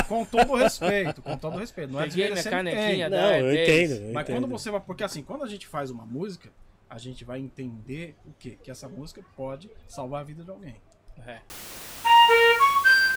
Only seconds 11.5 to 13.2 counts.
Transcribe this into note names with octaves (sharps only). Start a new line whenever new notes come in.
A#5
A#4
C#6
G6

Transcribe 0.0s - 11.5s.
Com todo o respeito, com todo o respeito. Não é desmerecendo canequinha ninguém. Não, eu E10. entendo. eu Mas entendo. quando você vai. Porque assim, quando a gente faz uma música, a gente vai entender o quê? Que essa música pode salvar a vida de alguém. É.